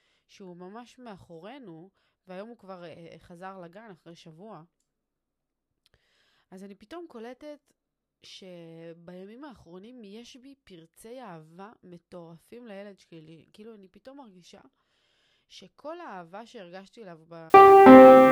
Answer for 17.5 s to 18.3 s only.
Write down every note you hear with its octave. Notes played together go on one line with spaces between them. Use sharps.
G4
C4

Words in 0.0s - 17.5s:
שהוא ממש מאחורינו, והיום הוא כבר uh, חזר לגן אחרי שבוע, אז אני פתאום קולטת שבימים האחרונים יש בי פרצי אהבה מטורפים לילד שלי. כאילו, אני פתאום מרגישה שכל האהבה שהרגשתי אליו, ב...